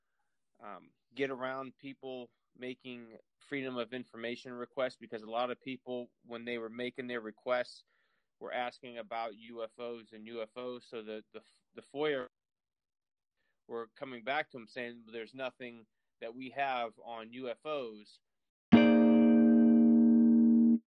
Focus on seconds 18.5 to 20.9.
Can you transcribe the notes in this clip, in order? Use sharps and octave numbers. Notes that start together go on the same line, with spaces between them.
A#3 D#4 G#4 C5 D5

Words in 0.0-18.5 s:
um, get around people making freedom of information requests because a lot of people when they were making their requests were asking about UFOs and UFOs. So the the the FOIA were coming back to them saying there's nothing that we have on UFOs